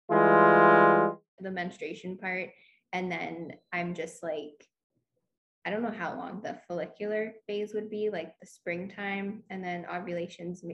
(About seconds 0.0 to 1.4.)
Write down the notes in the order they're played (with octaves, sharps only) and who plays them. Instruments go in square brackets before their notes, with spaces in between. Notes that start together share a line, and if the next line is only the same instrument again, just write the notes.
[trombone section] E3 G3 G#3 F4